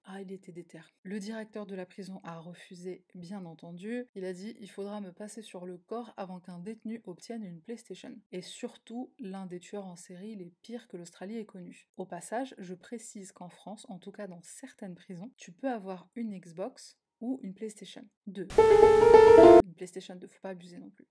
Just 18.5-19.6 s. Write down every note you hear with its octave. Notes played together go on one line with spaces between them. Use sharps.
A4
G#4
A4
A#4
A4
A#4
E4
F4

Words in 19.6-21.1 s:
Une PlayStation 2, faut pas abuser non plus.